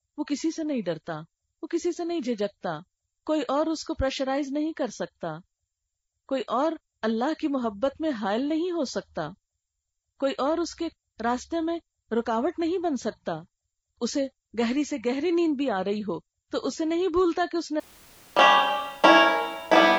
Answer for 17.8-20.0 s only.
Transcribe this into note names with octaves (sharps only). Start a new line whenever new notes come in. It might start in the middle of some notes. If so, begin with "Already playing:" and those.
G3 C#4 G4
C#4 E4 A#4
G3 B3 E4